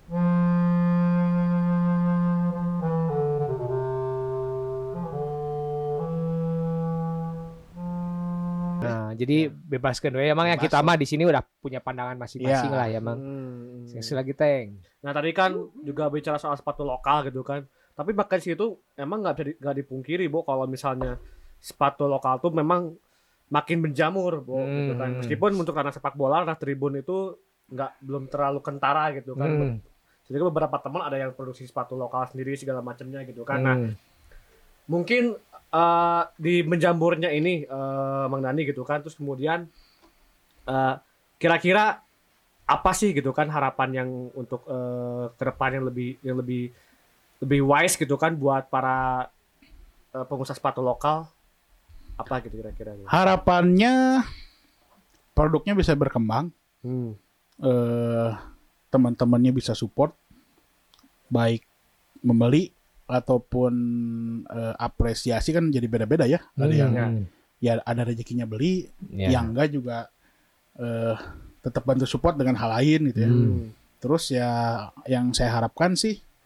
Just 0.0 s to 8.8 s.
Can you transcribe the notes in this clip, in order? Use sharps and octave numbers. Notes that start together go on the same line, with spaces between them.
F3
F3
E3
D3
D3
C3
B2
C3
F3
E3
D3
E3
F3